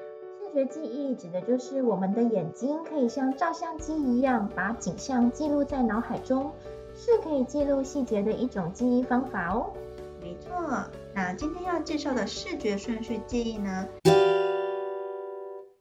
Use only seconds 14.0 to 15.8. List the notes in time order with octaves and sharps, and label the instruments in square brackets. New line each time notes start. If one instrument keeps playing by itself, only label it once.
[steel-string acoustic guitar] F#4 G4 B4 D5 E5 F5